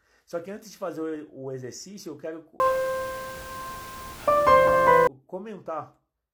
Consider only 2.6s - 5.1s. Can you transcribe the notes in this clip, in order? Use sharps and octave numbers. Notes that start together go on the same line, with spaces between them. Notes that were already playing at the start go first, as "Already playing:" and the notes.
Already playing: C5 C6
D5 D6
C5 C6
C5 C6
B4 B5